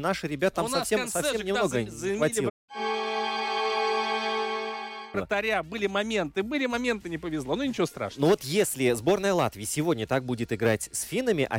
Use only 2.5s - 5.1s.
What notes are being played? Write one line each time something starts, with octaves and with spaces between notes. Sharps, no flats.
A3 G4 G#5 C#6 G6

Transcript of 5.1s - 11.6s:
вратаря. Были моменты, были моменты, не повезло. Ну ничего страшного. Ну вот если сборная Латвии сегодня так будет играть с финнами, а